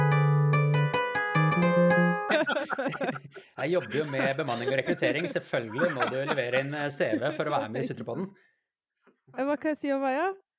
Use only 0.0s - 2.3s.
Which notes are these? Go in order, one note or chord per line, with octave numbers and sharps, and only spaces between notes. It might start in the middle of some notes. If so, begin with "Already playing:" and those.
Already playing: D3 G#4 B4
D5
D5
B4
B4
G#4
D#3 D5
F3 D5
C5
F3
G#4
F3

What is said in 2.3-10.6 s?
jeg jobber jo med bemanning og rekruttering. Selvfølgelig må du levere inn eh, CV for å være med i Sutrepodden. Hva kan jeg si om meg, da?